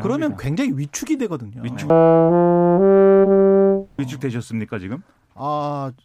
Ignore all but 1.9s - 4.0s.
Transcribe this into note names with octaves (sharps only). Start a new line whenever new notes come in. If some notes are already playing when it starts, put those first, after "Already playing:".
Already playing: E3
F3
G3
G3